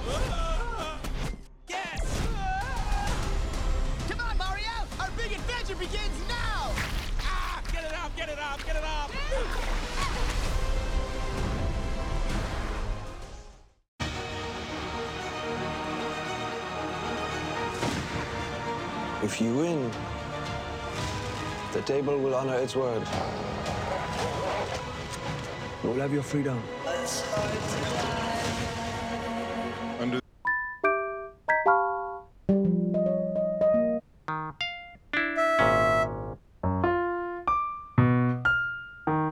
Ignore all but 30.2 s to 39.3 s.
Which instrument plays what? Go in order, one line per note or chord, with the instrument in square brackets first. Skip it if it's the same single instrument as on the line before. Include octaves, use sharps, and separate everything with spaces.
[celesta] B5 A6
G4 E5 D6 G6 D7
D#5 A#5 G6 G#6 B6
G4 F5 A5 B5 C#6 F6
[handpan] G3
F3
D#5
C#5
D#5
D#5
A#3
[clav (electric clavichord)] D#3
F5
D4 E4
[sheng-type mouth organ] E5
[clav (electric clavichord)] G#1 A#2 C#4
[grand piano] F#2
F4
D6
B2
F6
D#3